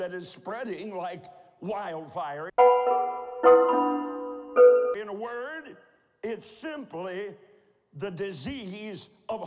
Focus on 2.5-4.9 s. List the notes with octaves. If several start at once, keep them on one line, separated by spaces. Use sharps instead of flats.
B4 F#5 G#5 B5
G#4 A#4
E4 B4 F#5 C6 D#6
D4 B5
A4 B4